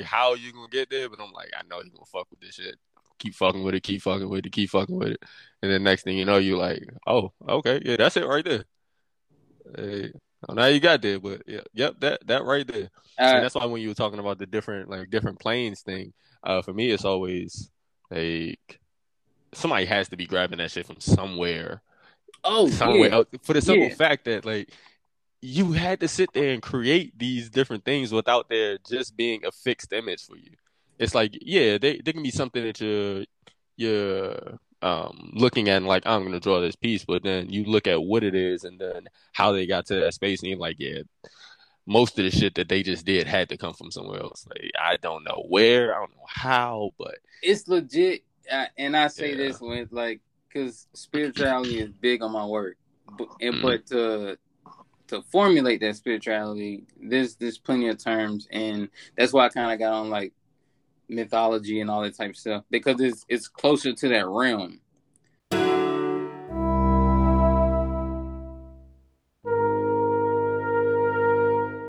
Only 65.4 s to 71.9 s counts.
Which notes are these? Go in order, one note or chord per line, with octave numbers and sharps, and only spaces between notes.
D3 F#3 E4
C2 E4
G#1 G#2 A#4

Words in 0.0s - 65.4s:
how you gonna get there, but I'm like, I know you gonna fuck with this shit. Keep fucking with it, keep fucking with it, keep fucking with it, and then next thing you know, you like, oh, okay, yeah, that's it right there. Hey, oh, now you got there, but yeah, yep, that that right there. And that's why when you were talking about the different like different planes thing, uh, for me, it's always like somebody has to be grabbing that shit from somewhere. Oh, somewhere yeah. for the simple yeah. fact that like you had to sit there and create these different things without there just being a fixed image for you. It's like, yeah, they, they can be something that you're you're um, looking at and like, I'm gonna draw this piece, but then you look at what it is and then how they got to that space and you're like, yeah, most of the shit that they just did had to come from somewhere else. Like I don't know where, I don't know how, but it's legit. I, and I say Yeah. this when like because spirituality is big on my work, but, and, Mm. but to to formulate that spirituality, there's there's plenty of terms, and that's why I kind of got on like mythology and all that type of stuff because it's it's closer to that realm,